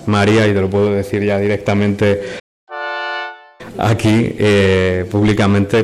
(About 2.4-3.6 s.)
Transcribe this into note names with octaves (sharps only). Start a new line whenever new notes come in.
F4 A4 D5 F#5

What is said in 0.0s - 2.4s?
María, y te lo puedo decir ya directamente